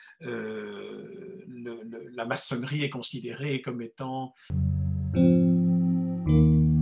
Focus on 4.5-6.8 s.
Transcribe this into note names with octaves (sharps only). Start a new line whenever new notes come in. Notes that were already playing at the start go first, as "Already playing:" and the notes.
Already playing: F2 C#3 F#3
G#2 F3 C4
D#2 D#3 A#3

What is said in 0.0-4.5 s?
euh, la maçonnerie est considérée comme étant